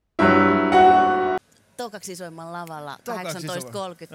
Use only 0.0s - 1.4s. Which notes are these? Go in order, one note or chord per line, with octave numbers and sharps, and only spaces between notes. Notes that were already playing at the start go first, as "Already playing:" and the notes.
G2 F#3 E4 E5
F#4 F#5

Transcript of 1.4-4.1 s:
tokaksi isoimman lavalla Tokaksi 18.30.